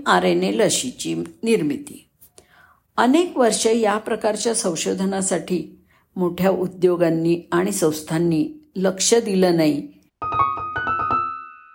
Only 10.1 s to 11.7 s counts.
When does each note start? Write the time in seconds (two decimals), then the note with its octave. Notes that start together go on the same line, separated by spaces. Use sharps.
10.22 D#6
10.32 D#6
10.39 C#6
10.57 D#6
10.76 F#6
10.87 E6
10.99 D#6
11.11 E6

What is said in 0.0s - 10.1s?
आर एन ए लशीची निर्मिती. अनेक वर्ष या प्रकारच्या संशोधनासाठी मोठ्या उद्योगांनी आणि संस्थांनी लक्ष दिलं नाही